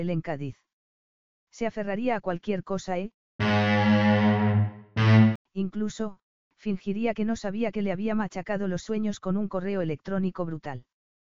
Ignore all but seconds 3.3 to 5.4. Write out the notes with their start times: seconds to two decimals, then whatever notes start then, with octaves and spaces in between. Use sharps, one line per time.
3.40 G#2
4.97 A2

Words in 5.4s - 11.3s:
incluso, fingiría que no sabía que le había machacado los sueños con un correo electrónico brutal.